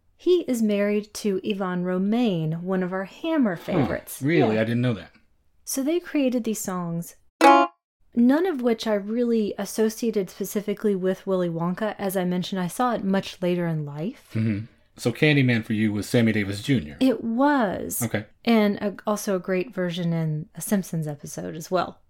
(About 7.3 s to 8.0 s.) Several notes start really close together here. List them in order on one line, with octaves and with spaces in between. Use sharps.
E4 C#4 F4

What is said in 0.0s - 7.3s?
He is married to Yvonne Romain, one of our Hammer favorites. Huh, really? Yeah. I didn't know that. So they created these songs,